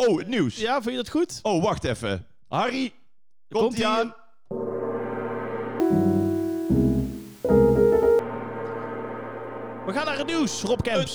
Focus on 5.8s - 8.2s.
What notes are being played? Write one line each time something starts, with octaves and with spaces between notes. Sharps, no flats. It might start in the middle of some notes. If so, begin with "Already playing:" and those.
Already playing: E4 F#4
G2 D#3 F#3
C2 B2 G#3
B4
C2 B2 G#3 G#4 A#4
G#4 A#4
A4
G#4 A#4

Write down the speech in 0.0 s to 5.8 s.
Oh, het nieuws. Ja, vind je dat goed? Oh, wacht even. Harry, komt Komt-ie. ie aan.